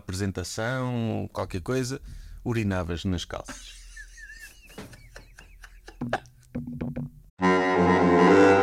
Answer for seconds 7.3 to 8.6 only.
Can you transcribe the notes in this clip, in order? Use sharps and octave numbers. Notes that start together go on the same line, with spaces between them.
F#2
F#2
F2
F#2
F2
F#2
G2